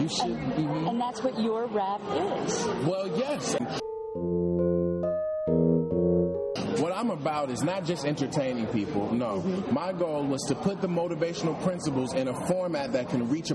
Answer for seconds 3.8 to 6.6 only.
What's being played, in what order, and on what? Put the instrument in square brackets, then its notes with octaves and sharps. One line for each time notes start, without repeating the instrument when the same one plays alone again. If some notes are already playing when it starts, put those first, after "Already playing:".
Already playing: [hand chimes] A4 A#4
[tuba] F2 [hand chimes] C5
[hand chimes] C5
D#5
[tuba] E2 [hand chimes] A#4
[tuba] F2 [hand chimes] C#5
[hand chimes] G#4